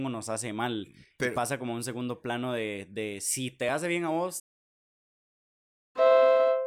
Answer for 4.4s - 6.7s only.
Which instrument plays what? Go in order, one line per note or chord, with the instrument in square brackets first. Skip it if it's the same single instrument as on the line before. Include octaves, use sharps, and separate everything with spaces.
[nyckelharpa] C5 [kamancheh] E5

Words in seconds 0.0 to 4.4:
o nos hace mal. Pero, pasa como un segundo plano de, de, si te hace bien a vos,